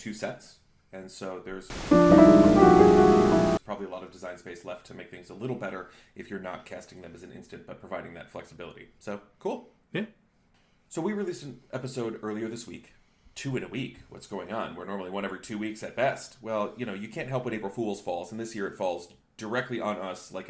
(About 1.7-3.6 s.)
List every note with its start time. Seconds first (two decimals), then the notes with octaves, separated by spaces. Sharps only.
1.91 F3 D4
2.09 C2 D#4
2.18 E4
2.27 G#3
2.44 A#2 F4
2.56 G4
2.62 F3 F#4
2.79 C2 G#4
2.97 G#3 F#4
3.14 A#2
3.32 F3 E4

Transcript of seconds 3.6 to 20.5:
probably a lot of design space left to make things a little better if you're not casting them as an instant, but providing that flexibility. So cool. Yeah. So we released an episode earlier this week. Two in a week. What's going on? We're normally one every two weeks at best. Well, you know, you can't help when April Fool's falls, and this year it falls directly on us like